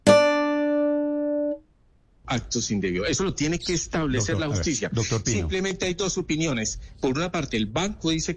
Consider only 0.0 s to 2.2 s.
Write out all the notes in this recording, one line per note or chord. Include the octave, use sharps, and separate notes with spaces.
D4 D5